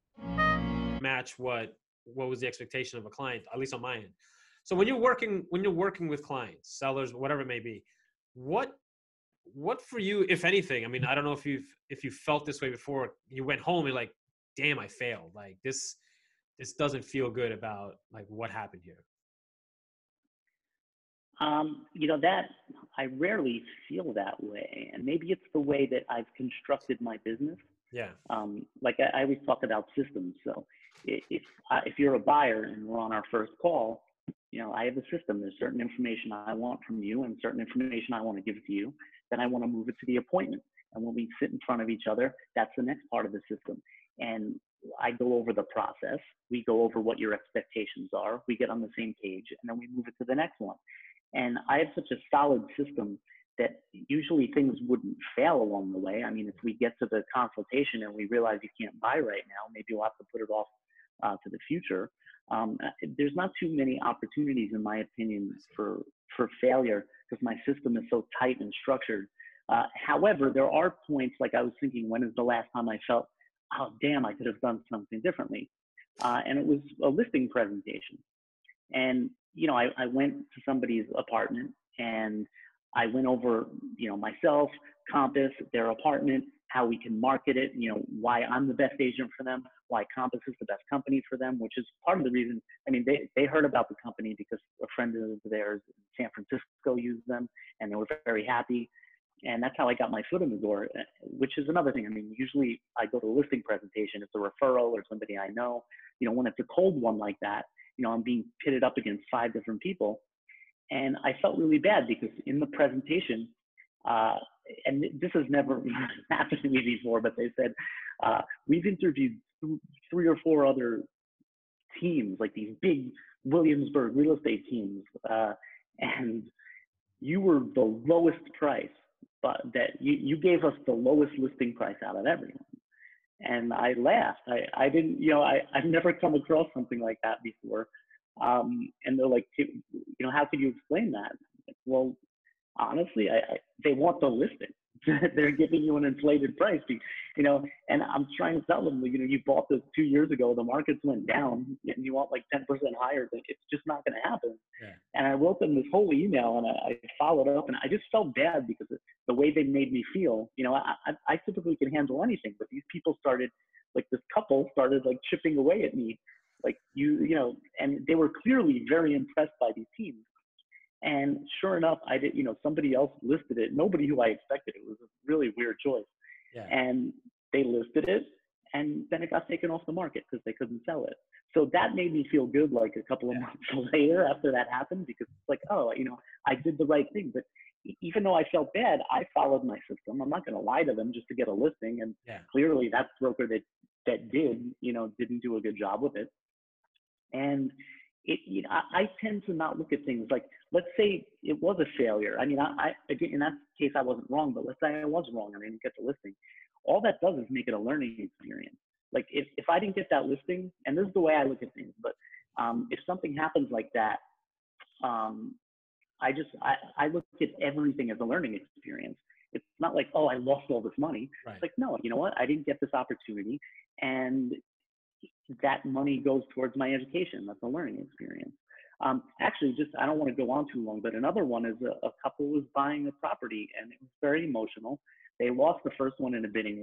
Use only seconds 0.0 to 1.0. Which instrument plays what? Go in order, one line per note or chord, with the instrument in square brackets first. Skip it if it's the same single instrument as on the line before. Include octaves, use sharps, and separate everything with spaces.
[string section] B1 A#2 F3 A#3 C#4
[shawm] D#5